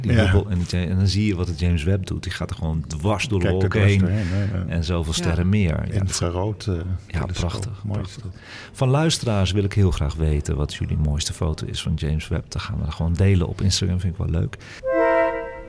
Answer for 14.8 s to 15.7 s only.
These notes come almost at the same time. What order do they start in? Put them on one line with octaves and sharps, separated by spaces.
C5 E5 E4 A#4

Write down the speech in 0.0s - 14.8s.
Die Ja. Hubble en, de Ja- en dan zie je wat de James Webb doet. Die gaat er gewoon dwars door de wolken heen. doorheen. hè, ja. En zoveel sterren meer. Ja, Infrarood. eh, Ja, telescoop. prachtig, Mooi prachtig. Van luisteraars wil ik heel graag weten wat jullie mooiste foto is van James Webb. Dan gaan we dat gewoon delen op Instagram, vind ik wel leuk.